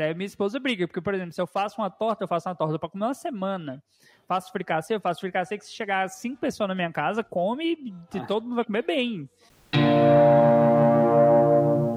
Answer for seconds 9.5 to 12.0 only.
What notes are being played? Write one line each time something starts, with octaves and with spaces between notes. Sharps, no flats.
A#2 D3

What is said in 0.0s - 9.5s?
Aí minha esposa briga, porque por exemplo, se eu faço uma torta, eu faço uma torta pra comer uma semana. Faço fricassê, eu faço fricassê que se chegar cinco pessoas na minha casa, come e todo mundo vai comer bem.